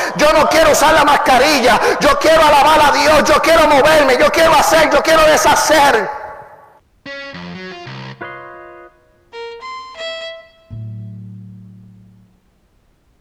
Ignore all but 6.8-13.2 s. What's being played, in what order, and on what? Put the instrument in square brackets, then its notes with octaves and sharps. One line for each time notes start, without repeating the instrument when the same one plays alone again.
[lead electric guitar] C#4
F2
F#3
F4
C2
[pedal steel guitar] F4 B4 C#5 D#5 C6
[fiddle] A#4
C6
E5
[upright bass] A2 F#3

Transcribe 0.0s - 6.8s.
Yo no quiero usar la mascarilla yo quiero alabar a Dios, yo quiero moverme, yo quiero hacer, yo quiero deshacer.